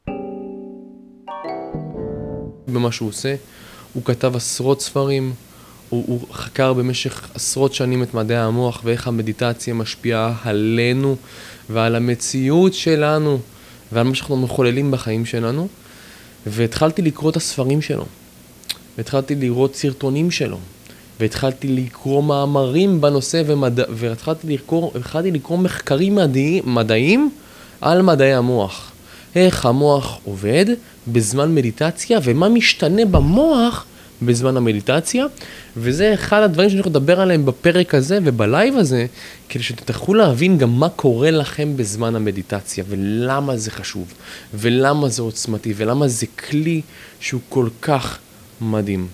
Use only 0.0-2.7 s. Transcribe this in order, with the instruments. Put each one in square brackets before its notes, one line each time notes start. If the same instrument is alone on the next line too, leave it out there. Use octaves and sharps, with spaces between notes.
[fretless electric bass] G3 B3 C#4 [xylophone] G4 G#4 G5
[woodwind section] D5 G5 [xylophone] A#5 C#6
[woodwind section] C2 E3 [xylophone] E5 F#5
[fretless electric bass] D#3 G3 B3
[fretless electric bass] D#1 A1 [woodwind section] F2 D3